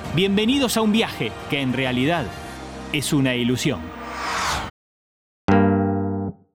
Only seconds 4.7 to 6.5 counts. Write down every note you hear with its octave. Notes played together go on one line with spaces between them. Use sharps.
G2 A#3